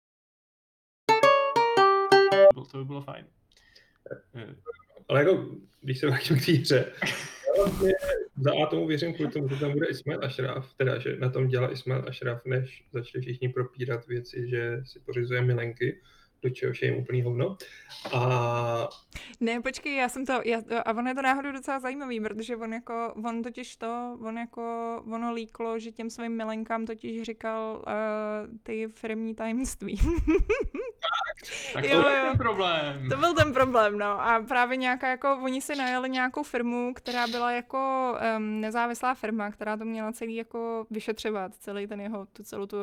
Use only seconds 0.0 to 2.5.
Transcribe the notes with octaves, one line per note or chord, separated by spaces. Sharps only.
A4
C#5
A#4
G4
G4
G3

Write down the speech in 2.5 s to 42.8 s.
bylo, to by bylo fajn. Uh. Ale jako, když se vrátím k té hře, vlastně za A tomu věřím kvůli tomu, že tam bude Ismail Ashraf, teda, že na tom dělá Ismail Ashraf, než začali všichni propírat věci, že si pořizuje milenky, do čehož je jim úplný hovno. A... Ne, počkej, já jsem to, já, a ono je to náhodou docela zajímavý, protože on jako, on totiž to, on jako, ono líklo, že těm svým milenkám totiž říkal uh, ty firmní tajemství. tak to jo, byl ten problém. To byl ten problém, no. A právě nějaká, jako, oni si najeli nějakou firmu, která byla jako um, nezávislá firma, která to měla celý jako vyšetřovat, celý ten jeho, tu celou tu